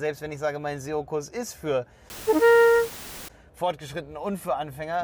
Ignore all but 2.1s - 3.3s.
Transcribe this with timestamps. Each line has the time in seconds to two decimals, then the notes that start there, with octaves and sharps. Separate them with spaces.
2.27 A4
2.34 D#4
2.40 A#4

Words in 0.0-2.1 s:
Selbst wenn ich sage, mein SEO-Kurs ist für